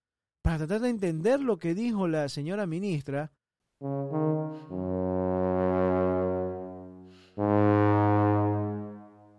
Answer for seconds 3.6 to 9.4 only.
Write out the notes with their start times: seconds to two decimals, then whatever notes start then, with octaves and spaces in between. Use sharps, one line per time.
3.82 C#3
4.12 D#3
4.71 F#2
7.39 G#2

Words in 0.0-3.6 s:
para tratar de entender lo que dijo la señora ministra